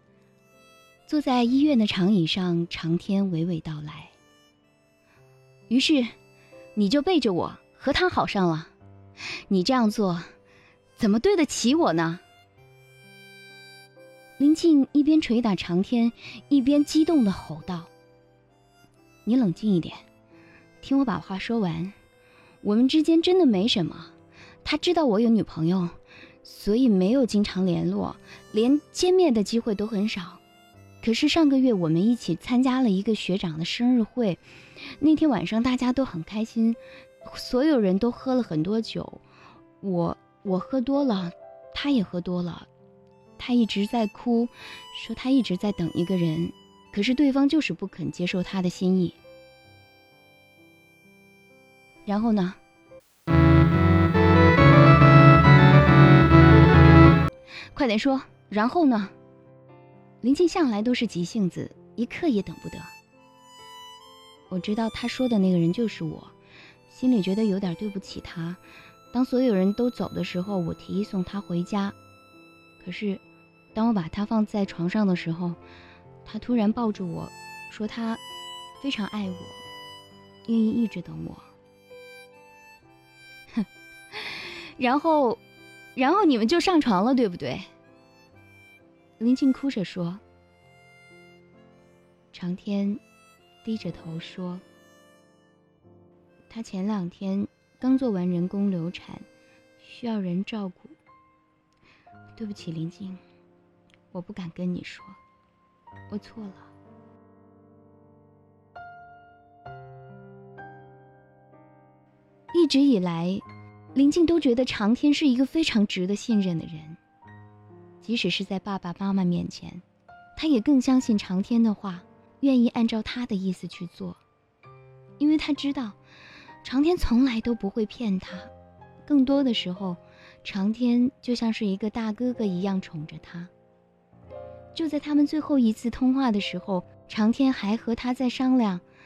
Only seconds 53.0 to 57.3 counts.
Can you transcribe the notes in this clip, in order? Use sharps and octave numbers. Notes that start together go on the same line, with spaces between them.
E2 C#3 E3
F#2 E3
F#2 E3 A4
B4
D2 C#3 E3 C#5
D5
E5
D2 C#3 E3 E5
D2 C#3 F#3 B5
A5
D5
D2 C#3 F#3 E4
E2 C#3 E3 E4
F#4
A4
A4
F#4
E2 C#3 E3 G#4
G#4
E4
C#4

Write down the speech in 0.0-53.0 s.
坐在医院的长椅上，长天娓娓道来。于是，你就背着我和他好上了。你这样做，怎么对得起我呢？林静一边捶打长天，一边激动的吼道：“你冷静一点，听我把话说完。我们之间真的没什么。他知道我有女朋友，所以没有经常联络，连见面的机会都很少。可是上个月我们一起参加了一个学长的生日会，那天晚上大家都很开心。”所有人都喝了很多酒，我我喝多了，他也喝多了，他一直在哭，说他一直在等一个人，可是对方就是不肯接受他的心意。然后呢？